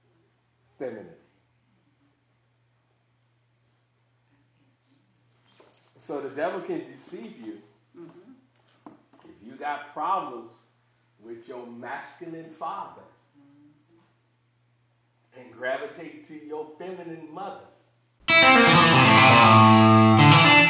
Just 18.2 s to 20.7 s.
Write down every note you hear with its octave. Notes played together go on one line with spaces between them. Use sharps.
E4
C4
A#3
E3
F3
E3
C3
A2
C3
A#2
A2
D3
E3
D4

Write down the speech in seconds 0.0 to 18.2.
feminine. So the devil can deceive you mm-hmm. if you got problems with your masculine father and gravitate to your feminine mother,